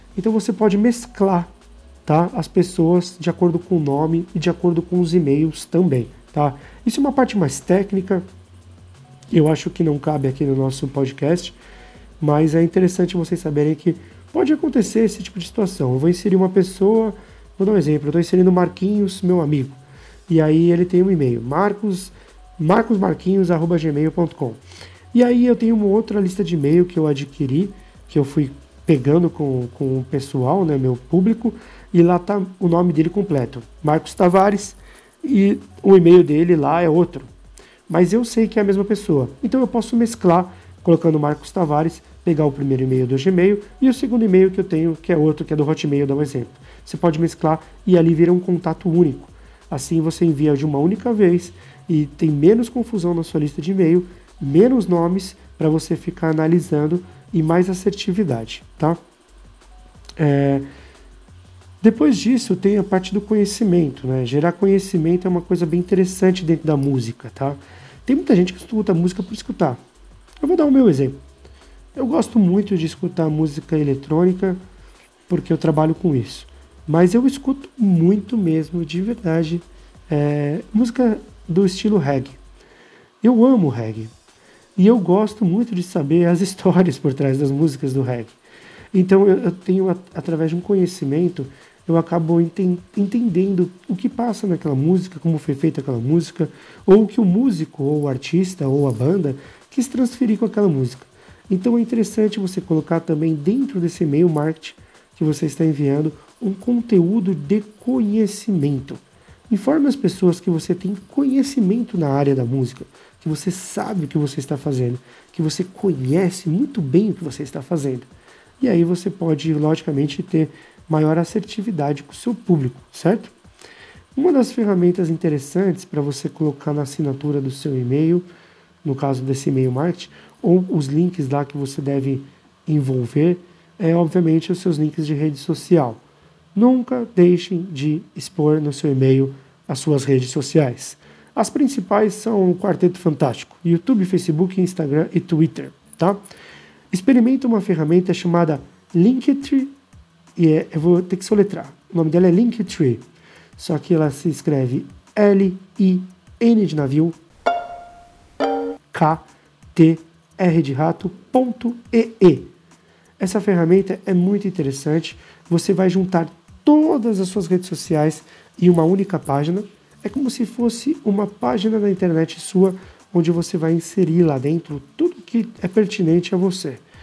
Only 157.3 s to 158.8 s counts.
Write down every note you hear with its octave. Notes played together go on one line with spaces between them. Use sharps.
C#5 F5
C#4 A#4 D5 E5 G5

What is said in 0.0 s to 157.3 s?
Então você pode mesclar tá? As pessoas de acordo com o nome e de acordo com os e-mails também, tá? Isso é uma parte mais técnica, eu acho que não cabe aqui no nosso podcast, mas é interessante vocês saberem que pode acontecer esse tipo de situação. Eu vou inserir uma pessoa, vou dar um exemplo, eu estou inserindo Marquinhos, meu amigo, e aí ele tem um e-mail, marcos, marcosmarquinhos.gmail.com. E aí eu tenho uma outra lista de e-mail que eu adquiri, que eu fui pegando com, com o pessoal, né, meu público, e lá tá o nome dele completo, Marcos Tavares, e o e-mail dele lá é outro. Mas eu sei que é a mesma pessoa. Então eu posso mesclar colocando Marcos Tavares, pegar o primeiro e-mail do Gmail e o segundo e-mail que eu tenho, que é outro, que é do Hotmail, dá um exemplo. Você pode mesclar e ali vira um contato único. Assim você envia de uma única vez e tem menos confusão na sua lista de e-mail, menos nomes para você ficar analisando e mais assertividade, tá? É, depois disso, tem a parte do conhecimento, né? Gerar conhecimento é uma coisa bem interessante dentro da música, tá? Tem muita gente que escuta música por escutar. Eu vou dar o meu exemplo. Eu gosto muito de escutar música eletrônica porque eu trabalho com isso. Mas eu escuto muito mesmo, de verdade, é, música do estilo reggae. Eu amo reggae. E eu gosto muito de saber as histórias por trás das músicas do reggae. Então eu, eu tenho, através de um conhecimento, eu acabo enten entendendo o que passa naquela música, como foi feita aquela música, ou o que o músico, ou o artista, ou a banda quis transferir com aquela música. Então é interessante você colocar também dentro desse e-mail marketing que você está enviando um conteúdo de conhecimento. Informe as pessoas que você tem conhecimento na área da música, que você sabe o que você está fazendo, que você conhece muito bem o que você está fazendo. E aí você pode, logicamente, ter maior assertividade com o seu público, certo? Uma das ferramentas interessantes para você colocar na assinatura do seu e-mail, no caso desse e-mail marketing, ou os links lá que você deve envolver, é obviamente os seus links de rede social. Nunca deixem de expor no seu e-mail as suas redes sociais. As principais são o Quarteto Fantástico, YouTube, Facebook, Instagram e Twitter, tá? Experimente uma ferramenta chamada Linktree e é, eu vou ter que soletrar. O nome dela é Linktree. Só que ela se escreve L-I-N de navio